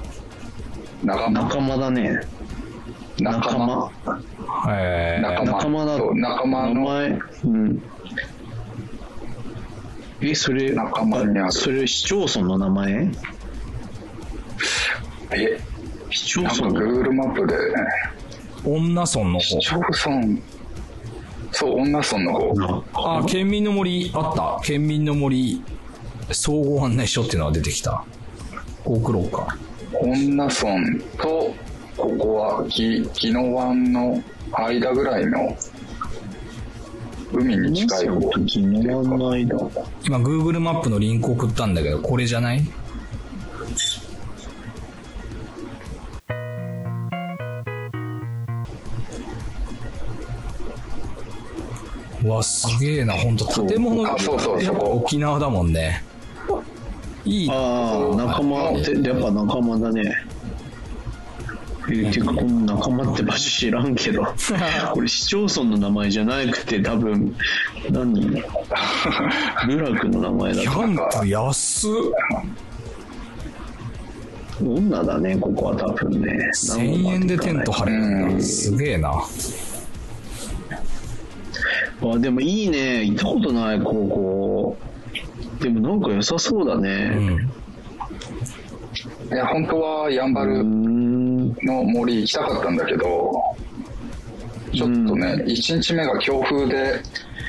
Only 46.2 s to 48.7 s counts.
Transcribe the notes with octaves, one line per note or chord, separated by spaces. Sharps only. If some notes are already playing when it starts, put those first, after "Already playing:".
A#2 B4 D#5
F3
A#2
F3 C#5 F5
C#5
A#2 B4 D#5
A#2 G#4 B4
A#2 D#4 F#4
A#2
A#2